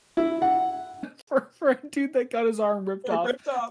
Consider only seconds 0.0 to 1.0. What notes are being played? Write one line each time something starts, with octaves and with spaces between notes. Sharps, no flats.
E4
F#5